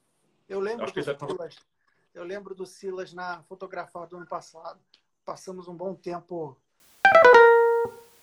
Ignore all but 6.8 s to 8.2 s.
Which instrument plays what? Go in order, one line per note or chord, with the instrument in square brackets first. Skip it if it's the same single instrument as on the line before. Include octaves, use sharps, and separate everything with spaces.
[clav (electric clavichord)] G5
E5
B4
A#4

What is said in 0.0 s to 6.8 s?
Eu lembro do Silas. Eu lembro do Silas na fotografar do ano passado. Passamos um bom tempo